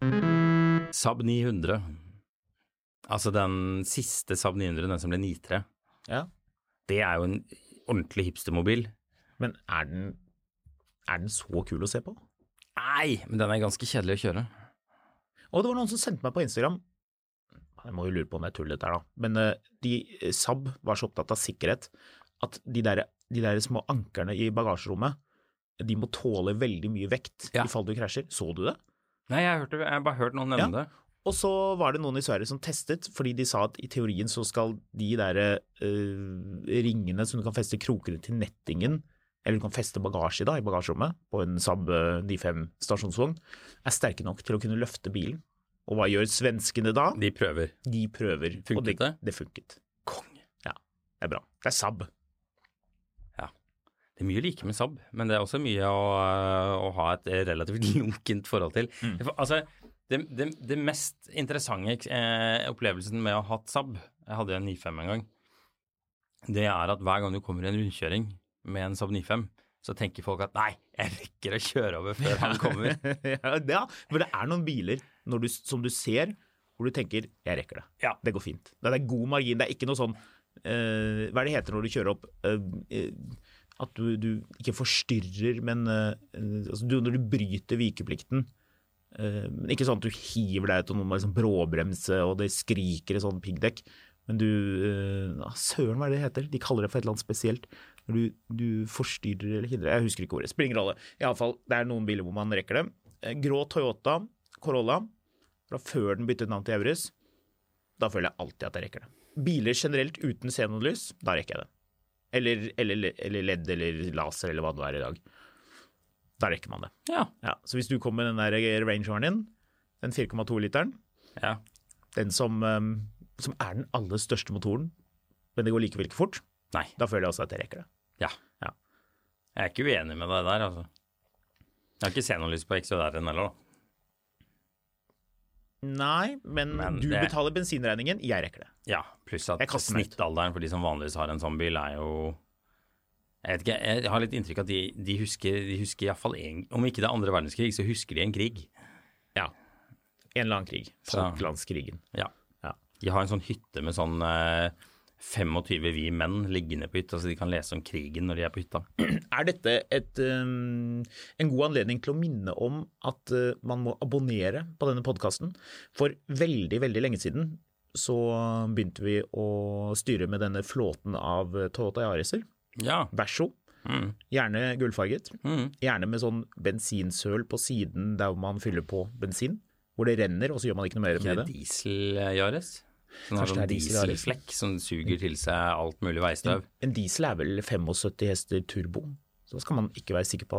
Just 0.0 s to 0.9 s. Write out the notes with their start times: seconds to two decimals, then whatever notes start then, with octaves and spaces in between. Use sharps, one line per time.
0.02 C3
0.12 G#3
0.22 E3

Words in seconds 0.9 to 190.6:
Saab 900. Altså den siste Saab 900, den som ble 9-3. Ja. Det er jo en ordentlig hipstermobil. Men er den, er den så kul å se på? Nei, men den er ganske kjedelig å kjøre. Og det var noen som sendte meg på Instagram Jeg må jo lure på om det er tull dette her, da. Men eh, de, eh, Saab var så opptatt av sikkerhet at de der, de der små ankerne i bagasjerommet de må tåle veldig mye vekt Ja. i fall du krasjer. Så du det? Nei, jeg, hørte, jeg har bare hørt noen nevne Ja. det. Og så var det noen i Sverige som testet, fordi de sa at i teorien så skal de der øh, ringene som du kan feste krokene til nettingen eller du kan feste bagasje da, i bagasjerommet på en Saab eh, 95 stasjonsvogn, er sterke nok til å kunne løfte bilen. Og hva gjør svenskene da? De prøver. De prøver. Funket og det? det? Det funket. Konge. Ja, det er bra. Det er Saab. Ja. Det er mye like med Saab, men det er også mye å, øh, å ha et relativt lunkent forhold til. For, Altså, det, det, det mest interessante eh, opplevelsen med å ha hatt Saab, jeg hadde en 95 en gang, det er at hver gang du kommer i en rundkjøring med en Saab 95, så tenker folk at nei, jeg rekker å kjøre over før han kommer. ja, det- for det er noen biler når du, som du ser hvor du tenker 'jeg rekker det'. Ja. Det går fint. Det er god margin. Det er ikke noe sånn uh, Hva er det heter når du kjører opp uh, At du, du ikke forstyrrer, men altså du, Når du bryter vikeplikten Ikke sånn at du hiver deg ut og noen liksom bråbremse og det skriker i sånn piggdekk. Men du ah, Søren, hva er det det heter? De kaller det for et eller annet spesielt. Når du, du forstyrrer eller hindrer Jeg husker ikke ordet. Spiller ingen rolle. Iallfall, det er noen biler hvor man rekker det. Eh, Grå Toyota Corolla fra før den byttet navn til Euris. Da føler jeg alltid at jeg rekker det. Biler generelt uten xenonlys, da rekker jeg det. Eller, eller, eller LED eller laser eller hva det er i dag. Da rekker man det. Ja. Ja, så hvis du kommer med den der Rangeren din, den 4,2-literen, ja. den som, um, som er den aller største motoren, men det går likevel ikke fort, Nei. da føler jeg også at jeg rekker det. Ja. Ja. Jeg er ikke uenig med deg der, altså. Jeg har ikke xenolys på XJR-en heller, da. Nei, men, Men du det- betaler bensinregningen, jeg rekker det. Ja, pluss at snittalderen for de som vanligvis har en sånn bil, er jo Jeg vet ikke, jeg har litt inntrykk av at de, de husker, de husker iallfall én Om ikke det er andre verdenskrig, så husker de en krig. Ja. En eller annen krig. Falklandskrigen. Ja. Ja. De har en sånn hytte med sånn eh, 25 vi menn liggende på hytta, så de kan lese om krigen når de er på hytta. Er dette et, um, en god anledning til å minne om at uh, man må abonnere på denne podkasten? For veldig, veldig lenge siden så begynte vi å styre med denne flåten av Toyota Yariser. Ja. Verso. Gjerne gullfarget. Gjerne med sånn bensinsøl på siden der man fyller på bensin. Hvor det renner, og så gjør man ikke noe mer med det det. diesel-Yaris? Som har sånn dieselflekk som suger til seg alt mulig veistøv. En diesel er vel 75 hester turbo. Så skal man ikke være sikker på